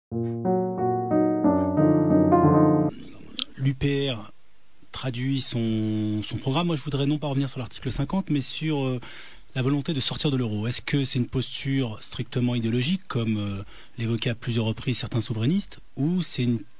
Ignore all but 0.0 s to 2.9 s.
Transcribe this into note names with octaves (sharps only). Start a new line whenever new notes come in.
A#2
F#3
A#2 F#4
F#3 D#4
F#2 D4
D3 F3 D#4
F#2 D#4
F4
D3 F3
D#4